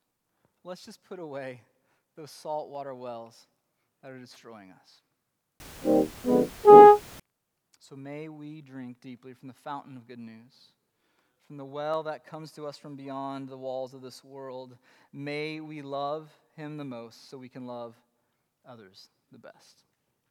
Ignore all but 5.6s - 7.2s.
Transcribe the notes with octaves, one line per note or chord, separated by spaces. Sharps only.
D#2 D#3 G3 C4
F2 D3 G#3 B3
D#2 D3 G3 B3 G#4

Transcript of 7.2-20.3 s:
So may we drink deeply from the fountain of good news, from the well that comes to us from beyond the walls of this world. May we love Him the most so we can love others the best.